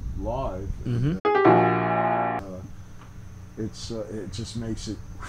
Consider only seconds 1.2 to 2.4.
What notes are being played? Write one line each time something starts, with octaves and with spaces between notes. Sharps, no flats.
G#4
G4
A#1 A#2 F3 F#4